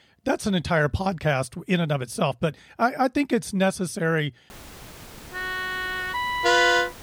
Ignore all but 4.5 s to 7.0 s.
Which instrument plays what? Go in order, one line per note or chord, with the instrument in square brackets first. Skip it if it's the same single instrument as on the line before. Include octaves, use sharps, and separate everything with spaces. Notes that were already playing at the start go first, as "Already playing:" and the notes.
[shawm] F#4
B5
[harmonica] F4 B4